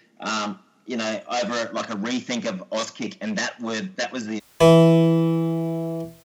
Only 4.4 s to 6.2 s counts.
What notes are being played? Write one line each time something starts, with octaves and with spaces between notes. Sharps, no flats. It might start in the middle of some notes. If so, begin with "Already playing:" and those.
E3 E4